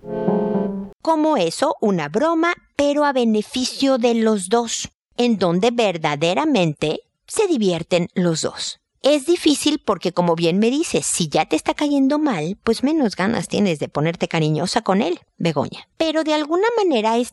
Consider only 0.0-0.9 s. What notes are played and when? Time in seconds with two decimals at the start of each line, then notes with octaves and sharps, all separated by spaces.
0.01 C#3 F3 A3
0.28 F#3 G#3
0.55 G3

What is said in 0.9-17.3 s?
Como eso, una broma, pero a beneficio de los dos, en donde verdaderamente se divierten los dos. Es difícil porque, como bien me dices, si ya te está cayendo mal, pues menos ganas tienes de ponerte cariñosa con él, Begoña. Pero de alguna manera es